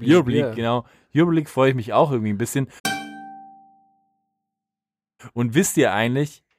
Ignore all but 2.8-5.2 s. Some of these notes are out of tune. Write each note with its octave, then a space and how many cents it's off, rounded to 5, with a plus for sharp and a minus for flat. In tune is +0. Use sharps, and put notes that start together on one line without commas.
G5 -10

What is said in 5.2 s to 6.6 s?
Und wisst ihr eigentlich,